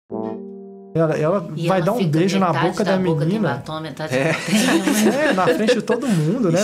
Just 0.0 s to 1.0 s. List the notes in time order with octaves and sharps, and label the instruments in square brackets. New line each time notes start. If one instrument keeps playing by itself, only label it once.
[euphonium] A2 [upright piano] G3 A#3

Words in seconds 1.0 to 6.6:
Ela, ela vai ela dar um beijo na boca da, boca tem menina. batom, metade É. É, na frente de todo mundo, né?